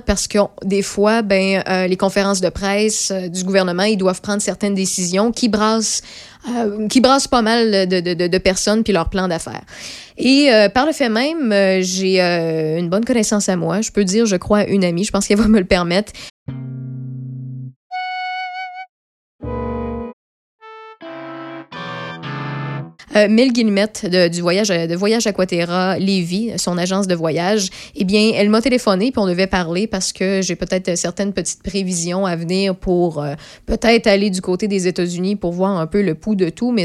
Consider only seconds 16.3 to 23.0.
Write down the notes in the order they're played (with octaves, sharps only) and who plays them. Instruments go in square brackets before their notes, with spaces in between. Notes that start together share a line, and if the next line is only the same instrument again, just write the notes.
[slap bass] C3 A#3
[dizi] F#5
[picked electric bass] C#2 A#2 D4 [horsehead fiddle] G#3 B4 [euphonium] A#3
[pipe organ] A4
[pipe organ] C#3 C4 [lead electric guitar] E4
[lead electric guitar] E2 [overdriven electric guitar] B4 C#5 [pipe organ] D6 G6 A6
[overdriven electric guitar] C#2 [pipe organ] D4 G#4 A4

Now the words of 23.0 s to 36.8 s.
Euh, Mel Guillemette de, du voyage, de Voyage Aquaterra Lévis, son agence de voyage. Eh bien, elle m'a téléphoné puis on devait parler parce que j'ai peut-être certaines petites prévisions à venir pour euh, peut-être aller du côté des États-Unis pour voir un peu le pouls de tout, mais